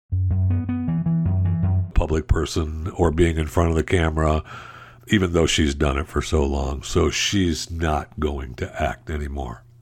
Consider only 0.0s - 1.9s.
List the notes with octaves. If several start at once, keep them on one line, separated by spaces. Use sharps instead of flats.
F#2
F#2
B3
B3
E3
E3
F#2
E3
F#2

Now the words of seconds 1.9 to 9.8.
public person or being in front of the camera, even though she's done it for so long. So she's not going to act anymore.